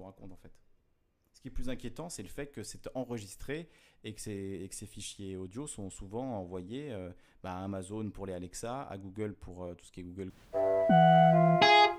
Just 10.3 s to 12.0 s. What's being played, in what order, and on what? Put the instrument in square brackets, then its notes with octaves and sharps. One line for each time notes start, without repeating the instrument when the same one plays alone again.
[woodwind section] G2 [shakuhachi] E5
[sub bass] E3 [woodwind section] F#5
[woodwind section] F4
[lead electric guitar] G#4